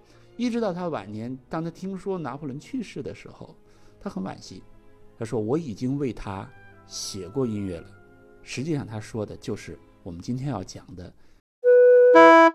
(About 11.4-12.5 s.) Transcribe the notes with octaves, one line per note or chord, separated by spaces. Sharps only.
B4
E4